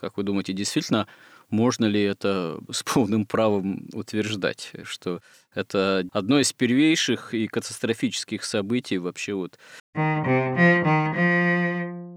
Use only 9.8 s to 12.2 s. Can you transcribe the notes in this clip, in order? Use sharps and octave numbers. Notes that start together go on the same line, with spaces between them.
D#3
C3
F3
D#3
F3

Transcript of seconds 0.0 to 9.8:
Как вы думаете, действительно, можно ли это с полным правом утверждать, что это одно из первейших и катастрофических событий вообще вот